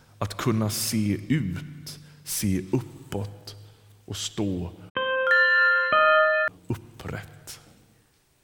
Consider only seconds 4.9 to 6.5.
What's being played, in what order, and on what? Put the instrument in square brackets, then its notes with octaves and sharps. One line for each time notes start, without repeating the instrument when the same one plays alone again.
[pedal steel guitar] C5
[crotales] F6 A6
[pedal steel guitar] D#5